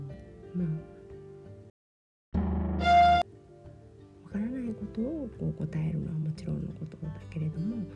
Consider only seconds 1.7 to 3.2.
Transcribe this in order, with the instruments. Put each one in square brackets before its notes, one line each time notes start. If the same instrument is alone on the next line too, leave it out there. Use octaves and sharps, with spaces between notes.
[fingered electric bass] D#2 F#3 G#3
[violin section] F5